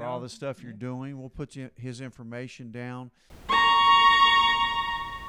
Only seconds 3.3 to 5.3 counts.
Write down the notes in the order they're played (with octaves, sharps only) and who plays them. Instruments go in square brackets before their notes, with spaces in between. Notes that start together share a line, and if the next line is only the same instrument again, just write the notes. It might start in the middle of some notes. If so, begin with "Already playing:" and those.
[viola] A#5 C#6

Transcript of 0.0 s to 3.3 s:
all the stuff you're doing. We'll put you, his information down.